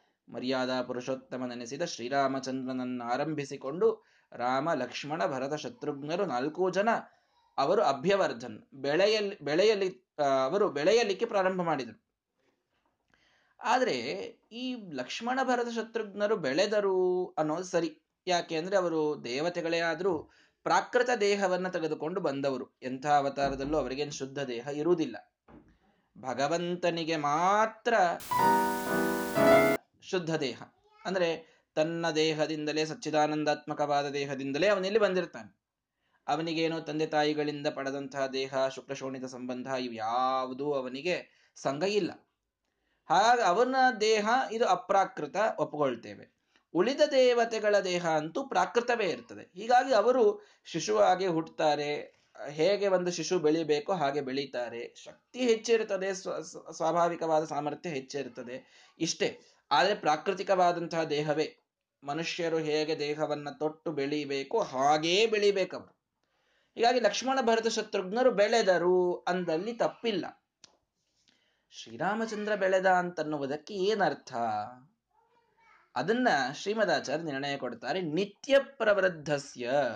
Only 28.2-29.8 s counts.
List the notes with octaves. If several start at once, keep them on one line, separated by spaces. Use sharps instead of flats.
B5
E3 G3 B3 A#5
E3 G3 B3
C#3 E3 G#3 B3 D4 E5
E5
F5